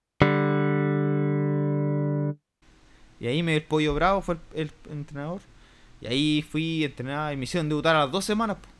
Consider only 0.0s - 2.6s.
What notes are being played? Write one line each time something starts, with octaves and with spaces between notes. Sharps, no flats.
D3 G3